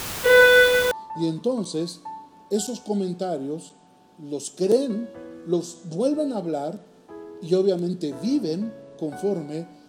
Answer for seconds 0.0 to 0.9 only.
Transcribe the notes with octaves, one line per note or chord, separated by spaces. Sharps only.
B4